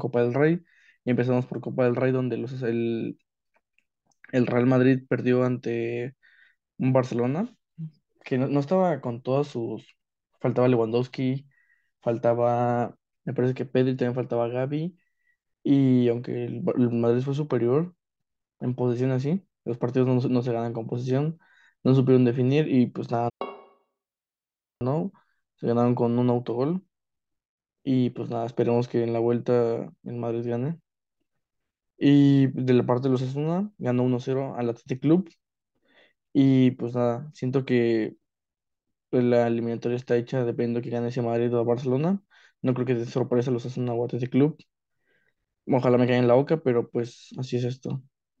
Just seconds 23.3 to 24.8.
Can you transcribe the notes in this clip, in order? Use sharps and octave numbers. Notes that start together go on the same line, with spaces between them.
C#5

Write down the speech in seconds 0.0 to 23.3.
Copa del Rey. Y empezamos por Copa del Rey, donde los, el, el Real Madrid perdió ante un Barcelona, que no, no estaba con todas sus... Faltaba Lewandowski, faltaba, me parece que Pedri, también faltaba Gavi, y aunque el Madrid fue superior, en posesión así. Los partidos no, no se ganan con posesión, no supieron definir y pues nada,